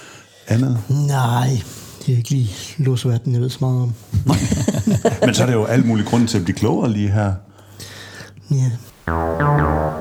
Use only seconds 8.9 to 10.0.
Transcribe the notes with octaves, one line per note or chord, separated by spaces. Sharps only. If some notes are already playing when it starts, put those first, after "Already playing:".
E2
D3
D#2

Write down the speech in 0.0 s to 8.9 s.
andet? Nej, det er ikke lige låsverden, jeg ved så meget om. Men så er det jo alt muligt grund til at blive klogere lige her. Ja,